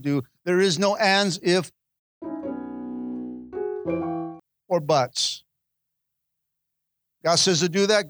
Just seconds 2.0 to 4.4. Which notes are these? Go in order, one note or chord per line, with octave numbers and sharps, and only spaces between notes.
C#4 D#4 E4
B1 B3 C#4 C#5
F#4 G#4
F2 E3 C5 D7
F5 G5 C#6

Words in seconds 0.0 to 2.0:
do. There is no ands, if,